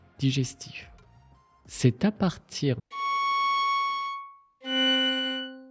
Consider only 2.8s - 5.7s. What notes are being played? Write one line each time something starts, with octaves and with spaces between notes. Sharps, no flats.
C#6
C4 F#6